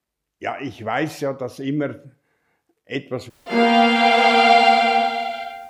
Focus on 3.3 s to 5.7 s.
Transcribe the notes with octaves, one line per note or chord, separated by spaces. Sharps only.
A#3 B3 F5 G5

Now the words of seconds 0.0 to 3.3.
ja, ich weiß ja, dass immer etwas